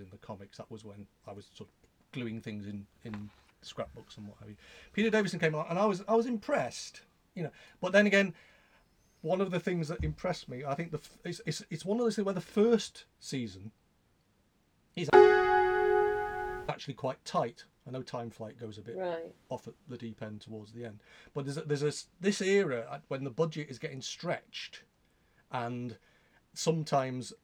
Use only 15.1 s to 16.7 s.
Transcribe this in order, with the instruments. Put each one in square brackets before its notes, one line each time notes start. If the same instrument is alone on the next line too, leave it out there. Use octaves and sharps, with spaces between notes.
[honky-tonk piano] F#4 G#4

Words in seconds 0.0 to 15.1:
in the comics. That was when I was sort of gluing things in in scrapbooks and what have you. Peter Davison came along, and I was I was impressed. You know, but then again, one of the things that impressed me, I think the it's it's, it's one of those things where the first season is